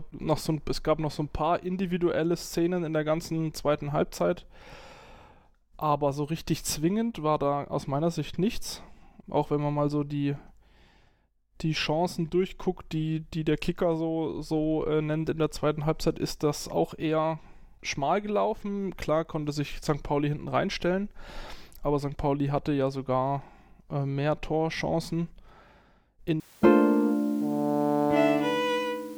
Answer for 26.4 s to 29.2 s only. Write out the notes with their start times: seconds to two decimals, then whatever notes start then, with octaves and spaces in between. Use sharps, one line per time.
26.63 A3 A#3 D4 F4 A4 C5
27.43 D3
28.11 D4 D#4 E5
28.41 B4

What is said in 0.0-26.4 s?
habe noch so es gab noch so ein paar individuelle Szenen in der ganzen zweiten Halbzeit aber so richtig zwingend war da aus meiner Sicht nichts. Auch wenn man mal so die, die Chancen durchguckt, die, die der Kicker so, so äh, nennt in der zweiten Halbzeit, ist das auch eher schmal gelaufen. Klar konnte sich St. Pauli hinten reinstellen, aber St. Pauli hatte ja sogar äh, mehr Torchancen in